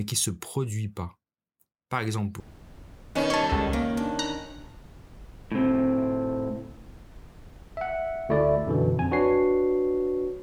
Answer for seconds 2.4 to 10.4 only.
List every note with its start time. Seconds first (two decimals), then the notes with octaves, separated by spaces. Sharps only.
3.15 D#3 B3 C#4 C#5 D#5
3.30 G3 C#5 A5
3.49 C#2 A4
3.73 A#3
3.97 D4
4.19 A#5 F#6
5.52 A2 C3 C4
7.77 E5 F#5
8.29 D2 A3 E4 D5
8.66 F#2 B2 D3 E3
8.98 F2 G#5
9.11 D4 F#4 B4 C#5 C7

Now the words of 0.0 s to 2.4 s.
qui ne se produit pas? Par exemple,